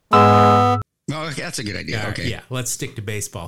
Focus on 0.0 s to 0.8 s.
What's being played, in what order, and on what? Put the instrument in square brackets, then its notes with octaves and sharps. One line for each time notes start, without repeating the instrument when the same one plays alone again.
[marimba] G#2 [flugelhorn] G#3 [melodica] B3 [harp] E6